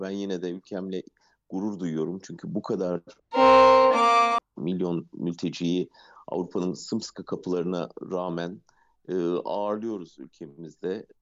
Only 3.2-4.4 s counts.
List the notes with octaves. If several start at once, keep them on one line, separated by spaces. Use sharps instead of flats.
C4 A#4
A#3 D6